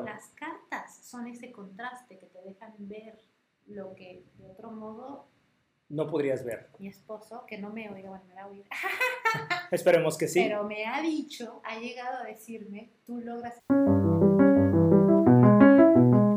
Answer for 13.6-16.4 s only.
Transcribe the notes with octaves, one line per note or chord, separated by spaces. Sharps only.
C#4
G2
E3
G3
C#4
G2
E3
G3
E4
B2
G#3
C#4
E4
B2
G#3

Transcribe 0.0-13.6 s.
Las cartas son ese contraste que te dejan ver lo que de otro modo No podrías ver. mi esposo, que no me oiga, bueno, me va a oír, Esperemos que sí. pero me ha dicho, ha llegado a decirme, tú logras